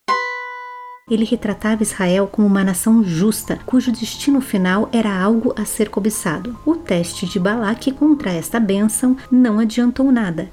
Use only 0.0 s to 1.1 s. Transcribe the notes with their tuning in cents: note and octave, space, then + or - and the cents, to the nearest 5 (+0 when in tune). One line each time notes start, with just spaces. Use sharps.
B4 +0 C6 +0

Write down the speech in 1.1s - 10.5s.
Ele retratava Israel como uma nação justa, cujo destino final era algo a ser cobiçado. O teste de Balaque contra esta bênção não adiantou nada.